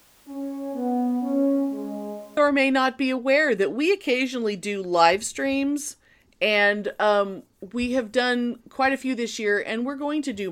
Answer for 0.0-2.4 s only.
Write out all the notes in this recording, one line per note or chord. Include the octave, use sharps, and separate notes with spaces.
C#4
B3
C#4
G#3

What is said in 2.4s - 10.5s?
or may not be aware that we occasionally do live streams and um, we have done quite a few this year and we're going to do